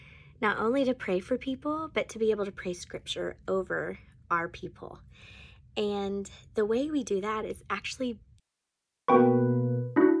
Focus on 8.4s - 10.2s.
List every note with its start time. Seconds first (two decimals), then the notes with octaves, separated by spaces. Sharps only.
9.08 B2 A#3 B4 G5 C#6
9.96 D4 E4 F#4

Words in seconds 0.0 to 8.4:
not only to pray for people, but to be able to pray scripture over our people. And the way we do that is actually